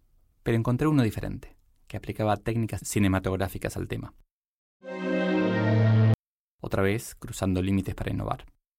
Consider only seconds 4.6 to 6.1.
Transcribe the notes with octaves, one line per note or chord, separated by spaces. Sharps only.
F#3 C4 D#4 C5
A2 A3 D#4 A#4
A2 A3 C4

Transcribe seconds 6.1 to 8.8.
Otra vez, cruzando límites para innovar.